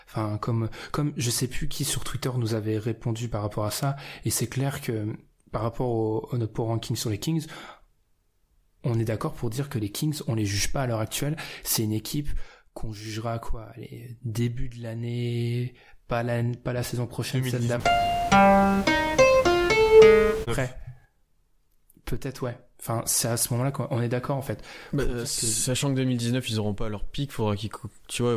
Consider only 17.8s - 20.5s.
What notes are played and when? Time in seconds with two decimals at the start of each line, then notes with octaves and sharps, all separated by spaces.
17.85 F5
18.32 G3
18.87 D#4
19.18 C5
19.45 F4
19.70 A4
20.02 G#3